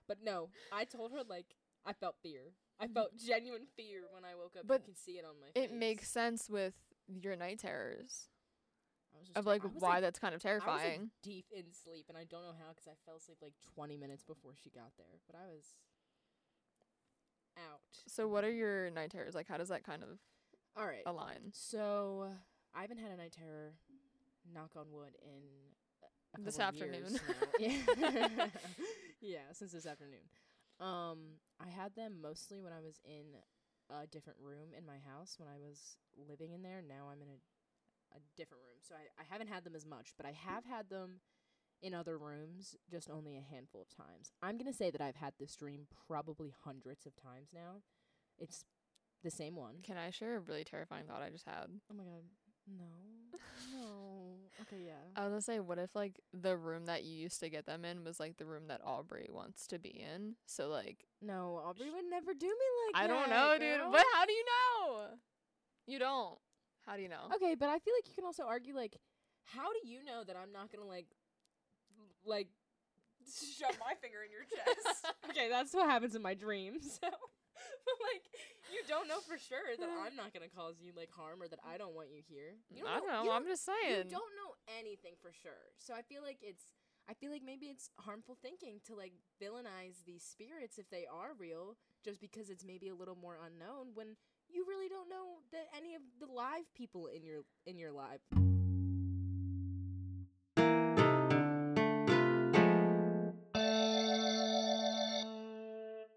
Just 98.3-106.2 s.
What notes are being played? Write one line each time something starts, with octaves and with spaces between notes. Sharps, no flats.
F#2 C#4
E3 A#3
C3 D#4 A4
D3
A3
C3 F4 B4
F3 G#3 A3 B3
A3 D5 F5 F#5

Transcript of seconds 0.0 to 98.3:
But no, I told her like I felt fear. I felt genuine fear when I woke up. But you can see it on my face. It makes sense with your night terrors I was just of like why that's kind of I was, like, terrifying. deep in sleep, and I don't know how because I fell asleep like 20 minutes before she got there. But I was out. So what are your night terrors? Like how does that kind of All right. align? So I haven't had a night terror, knock on wood, in This afternoon. yeah, since this afternoon. Um, I had them mostly when I was in a different room in my house when I was living in there. Now I'm in a a different room, so I, I haven't had them as much, but I have had them in other rooms, just only a handful of times. I'm gonna say that I've had this dream probably hundreds of times now. It's the same one. Can I share a really terrifying thought I just had? Oh my god. No. No. Okay, yeah. I was gonna say, what if like the room that you used to get them in was like the room that Aubrey wants to be in? So like no, Aubrey would never do me like I that. I don't know, girl. dude. But how do you know? You don't. How do you know? Okay, but I feel like you can also argue like how do you know that I'm not to like like shove my finger in your chest? okay, that's what happens in my dreams. So but like you don't know for sure that uh. I'm not to cause you like harm or that I don't want you here. You I don't know. you I'm just saying. you don't know anything for sure. So I feel like it's I feel like maybe it's harmful thinking to like villainize these spirits if they are real just because it's maybe a little more unknown when you really don't know that any of the live people in your in your life